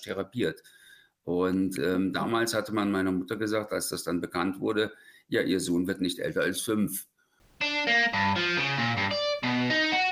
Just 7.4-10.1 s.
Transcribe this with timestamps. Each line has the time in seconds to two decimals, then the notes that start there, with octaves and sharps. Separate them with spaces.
7.61 D4
7.87 A#3
8.13 G2
8.36 F3
8.57 C#3
8.79 A#2
8.97 G2
9.11 D5
9.43 B2
9.70 D#4
9.92 F#4